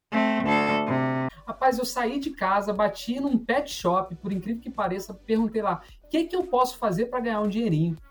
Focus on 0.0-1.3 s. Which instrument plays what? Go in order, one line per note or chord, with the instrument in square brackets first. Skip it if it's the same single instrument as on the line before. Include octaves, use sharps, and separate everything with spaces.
[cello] A3 C4
D2 A4
C3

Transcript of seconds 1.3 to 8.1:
Rapaz, eu saí de casa, bati num pet shop, por incrível que pareça, perguntei lá, o que, que eu posso fazer para ganhar um dinheirinho?